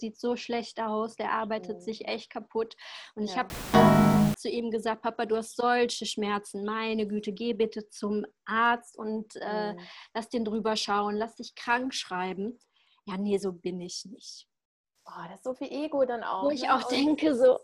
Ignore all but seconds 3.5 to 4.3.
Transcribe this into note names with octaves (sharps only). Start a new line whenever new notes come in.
A1 D#3 G#3 A#3 E4 F#4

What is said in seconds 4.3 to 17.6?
zu ihm gesagt, Papa, du hast solche Schmerzen, meine Güte, geh bitte zum Arzt und äh, mhm. lass den drüber schauen, lass dich krank schreiben. Ja, nee, so bin ich nicht. Oh, das ist so viel Ego dann auch. Wo ich ne? auch denke, so,